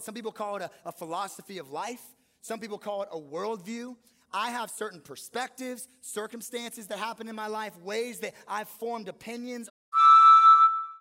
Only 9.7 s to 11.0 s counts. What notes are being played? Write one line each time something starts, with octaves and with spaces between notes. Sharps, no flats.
D6 E6